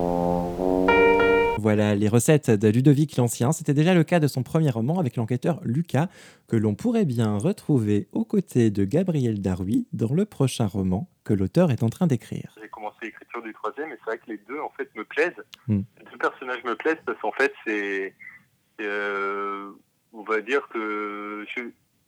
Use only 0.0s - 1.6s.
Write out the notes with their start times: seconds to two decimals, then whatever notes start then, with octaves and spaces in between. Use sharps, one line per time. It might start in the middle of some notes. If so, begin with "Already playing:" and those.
Already playing: F2
0.58 F#2
0.88 G2 A#4
1.20 A#4